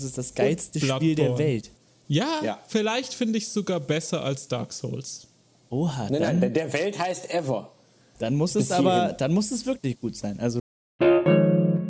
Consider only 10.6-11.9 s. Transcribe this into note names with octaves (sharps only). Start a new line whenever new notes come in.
F4 C#5 D#5
D#3 F3 G#3 C#5